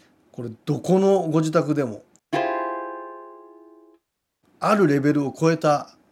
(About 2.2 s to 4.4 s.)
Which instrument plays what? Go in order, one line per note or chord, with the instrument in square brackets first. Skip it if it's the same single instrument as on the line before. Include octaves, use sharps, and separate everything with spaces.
[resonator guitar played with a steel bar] E4 F4 G4 G#4 B4 C5